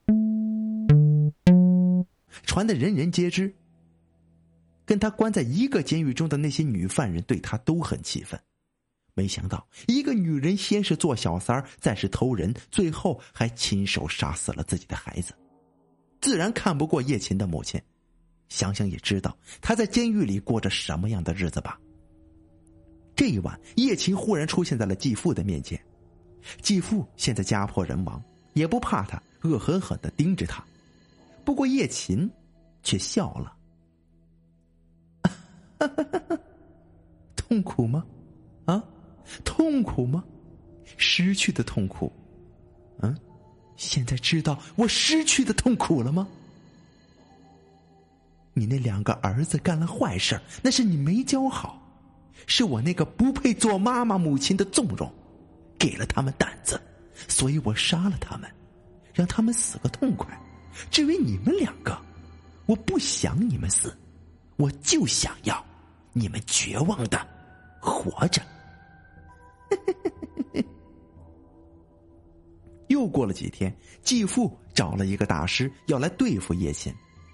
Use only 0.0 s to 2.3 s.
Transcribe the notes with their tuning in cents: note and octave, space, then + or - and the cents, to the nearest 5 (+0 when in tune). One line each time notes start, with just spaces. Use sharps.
A3 -15
D3 +30
F#3 -40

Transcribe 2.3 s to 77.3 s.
传的人人皆知。跟他关在一个监狱中的那些女犯人对他都很气愤，没想到一个女人先是做小三儿，再是偷人，最后还亲手杀死了自己的孩子，自然看不过叶琴的母亲。想想也知道他在监狱里过着什么样的日子吧。这一晚，叶琴忽然出现在了继父的面前，继父现在家破人亡，也不怕他，恶狠狠的盯着他。不过叶琴却笑了。痛苦吗？啊，痛苦吗？失去的痛苦。嗯，现在知道我失去的痛苦了吗？你那两个儿子干了坏事，那是你没教好，是我那个不配做妈妈母亲的纵容，给了他们胆子，所以我杀了他们，让他们死个痛快。至于你们两个，我不想你们死，我就想要。你们绝望的活着。又过了几天，继父找了一个大师要来对付叶琴。